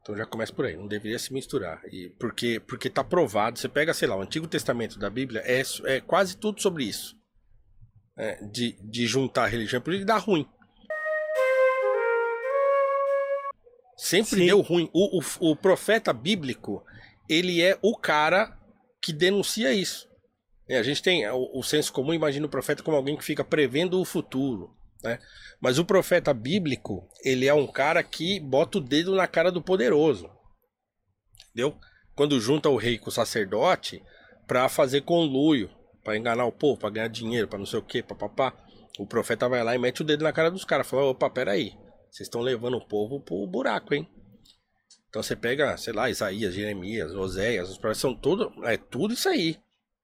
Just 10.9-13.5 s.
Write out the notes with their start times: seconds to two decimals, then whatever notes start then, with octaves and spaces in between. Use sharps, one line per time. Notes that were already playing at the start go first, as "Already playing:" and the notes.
Already playing: D#5
11.36 C5
11.82 G#4
11.94 A#4
12.43 C5
12.50 C#5
13.07 C#5